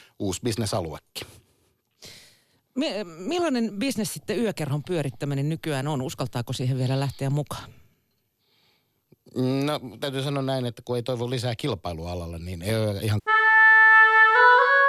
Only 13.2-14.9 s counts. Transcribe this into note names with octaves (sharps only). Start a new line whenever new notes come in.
A4
B4
C#5